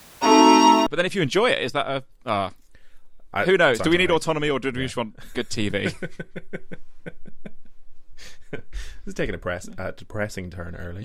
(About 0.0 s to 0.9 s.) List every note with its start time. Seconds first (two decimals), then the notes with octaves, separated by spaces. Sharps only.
0.22 A3 C4 D#4 F#4 A#5